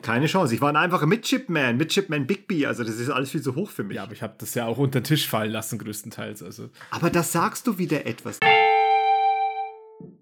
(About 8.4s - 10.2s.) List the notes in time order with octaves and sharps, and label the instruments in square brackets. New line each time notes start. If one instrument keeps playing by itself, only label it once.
[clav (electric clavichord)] A4 F5 [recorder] G5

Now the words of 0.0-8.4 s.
Keine Chance. Ich war ein einfacher Midshipman, Midshipman Bigby. Also das ist alles viel zu hoch für mich. Ja, aber ich habe das ja auch unter den Tisch fallen lassen, größtenteils. Also Aber da sagst du wieder etwas.